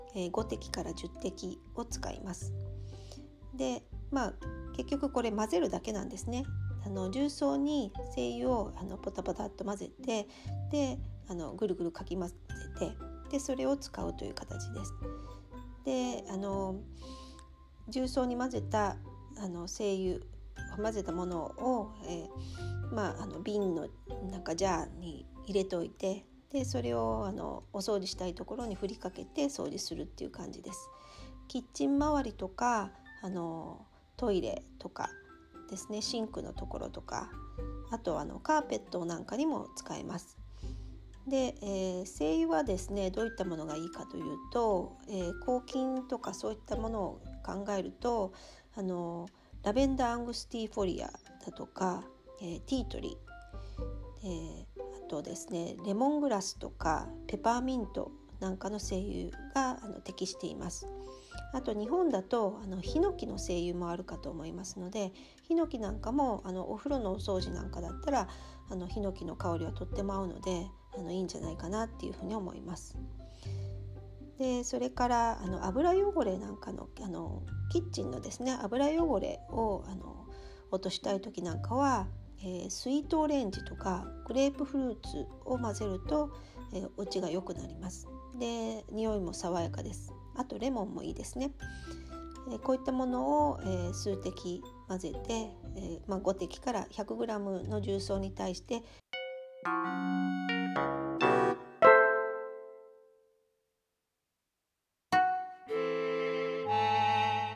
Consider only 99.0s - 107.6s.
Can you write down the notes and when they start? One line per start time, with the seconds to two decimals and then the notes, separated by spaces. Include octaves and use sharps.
99.13 C5 F#5
99.65 F3 E4 F#5 C#6
99.84 F#3 C#4 F#5
100.49 A#4
100.76 C#2 C#3 E4
101.21 B1 C#3 B3 F#4 G4 A5
101.82 A4 C5 E5
105.12 F#4
105.69 E3 C4 A4
106.66 G#2 A3 G#5 A#5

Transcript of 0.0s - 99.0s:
えー、5滴から10滴を使います。でまあ結局これ混ぜるだけなんですね。あの重曹に精油をあのポタポタっと混ぜてであのぐるぐるかき混ぜてでそれを使うという形です。であの重曹に混ぜたあの精油混ぜたものを、えーまあ、あの瓶のなんかジャーに入れておいてでそれをあのお掃除したいところに振りかけて掃除するっていう感じです。キッチン周りとかあのトイレとかですねシンクのところとかあとあのカーペットなんかにも使えます。で、えー、精油はですねどういったものがいいかというと、えー、抗菌とかそういったものを考えるとあの ラベンダー angustifolia だとかえー、ティートリー、えー、あとですねレモングラスとかペパーミントなんかの精油があの適していますあと日本だとあのヒノキの精油もあるかと思いますのでヒノキなんかもあのお風呂のお掃除なんかだったらあのヒノキの香りはとっても合うのであのいいんじゃないかなっていうふうに思います。でそれからあの油汚れなんかのあのキッチンのですね油汚れをあの落としたい時なんかはえー、スイートオレンジとかグレープフルーツを混ぜると、えー、お家が良くなります。で匂いも爽やかです。あとレモンもいいですね、えー、こういったものを、えー、数滴混ぜて、えーまあ、5滴から 100g の重曹に対して